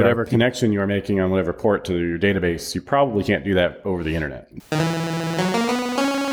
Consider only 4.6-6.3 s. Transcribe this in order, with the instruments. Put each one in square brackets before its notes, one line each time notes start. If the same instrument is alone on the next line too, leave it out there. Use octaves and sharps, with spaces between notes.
[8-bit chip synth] D#3
E3
F#3
A#3
B3
C#4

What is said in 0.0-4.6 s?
whatever connection you are making on whatever port to your database. You probably can't do that over the internet.